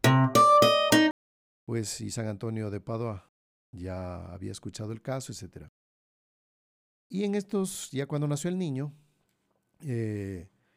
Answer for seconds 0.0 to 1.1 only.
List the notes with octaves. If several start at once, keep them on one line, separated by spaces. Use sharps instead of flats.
C3
D5
D#5
D#4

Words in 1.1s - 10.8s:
Pues y San Antonio de Padua ya había escuchado el caso, etcétera. Y en estos, ya cuando nació el niño, eh,